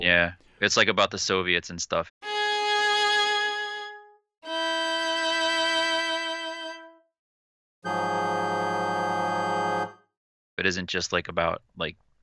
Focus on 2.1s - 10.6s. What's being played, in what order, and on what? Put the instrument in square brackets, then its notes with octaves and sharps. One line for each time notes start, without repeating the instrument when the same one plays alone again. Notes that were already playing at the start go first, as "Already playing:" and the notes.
[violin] G#4 G#6
E4 G6
[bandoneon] G#2 F3 F#3 G#4 G6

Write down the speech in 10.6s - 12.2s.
It isn't just like about like